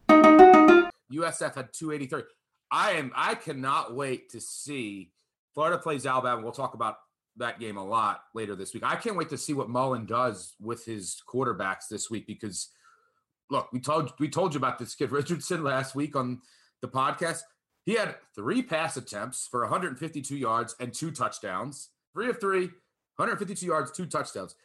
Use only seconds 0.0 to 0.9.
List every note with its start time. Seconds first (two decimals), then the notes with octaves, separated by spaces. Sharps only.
0.09 D#4
0.24 D#4
0.39 F#4
0.53 D#4
0.68 F4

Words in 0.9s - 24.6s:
USF had 283. I am I cannot wait to see Florida plays Alabama. We'll talk about that game a lot later this week. I can't wait to see what Mullen does with his quarterbacks this week because look, we told we told you about this kid Richardson last week on the podcast. He had three pass attempts for 152 yards and two touchdowns. Three of three, 152 yards, two touchdowns.